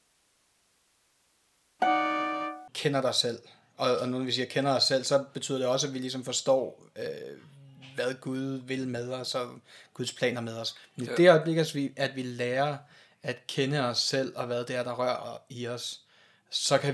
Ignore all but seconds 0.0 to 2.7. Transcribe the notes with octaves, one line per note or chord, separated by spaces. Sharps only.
D#4 D5 F#5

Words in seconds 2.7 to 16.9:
kender dig selv, og, og når vi siger kender os selv, så betyder det også, at vi ligesom forstår, øh, hvad Gud vil med os, og Guds planer med os. Men i ja. det øjeblik, at vi, at vi lærer at kende os selv, og hvad det er, der rører i os, så kan